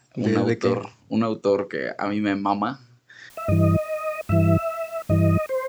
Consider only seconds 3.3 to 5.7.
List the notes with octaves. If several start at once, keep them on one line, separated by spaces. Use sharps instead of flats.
E5
G2 E3 D#5
G2 E3 E5
G2 E3 D#5
C5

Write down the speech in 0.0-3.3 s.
un autor, un autor que a mí me mama,